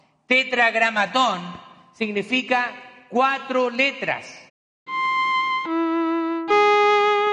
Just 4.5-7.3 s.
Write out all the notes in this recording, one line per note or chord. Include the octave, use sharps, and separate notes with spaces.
C6
E4
G#4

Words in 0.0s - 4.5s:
Tetragramatón significa cuatro letras,